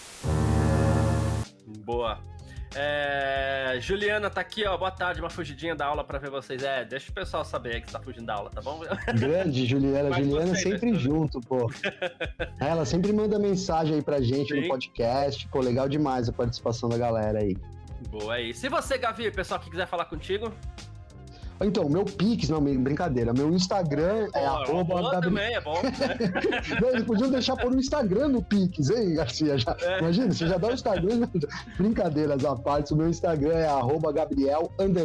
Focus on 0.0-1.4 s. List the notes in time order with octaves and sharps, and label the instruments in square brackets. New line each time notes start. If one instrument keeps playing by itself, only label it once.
[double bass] D#2 A2